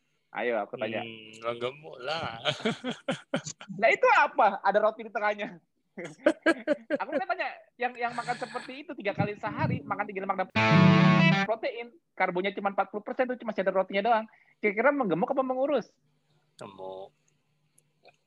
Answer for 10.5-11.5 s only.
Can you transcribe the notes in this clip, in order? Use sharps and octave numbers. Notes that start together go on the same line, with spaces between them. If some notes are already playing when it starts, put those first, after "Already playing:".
A2 A3
D#3 F#3
E4
G3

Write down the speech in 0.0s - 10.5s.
Ayo aku tanya. Hmm, gemuk lah. nah itu apa? Ada roti di tengahnya. aku kan tanya, yang yang makan seperti itu tiga kali sehari, makan tinggi lemak dan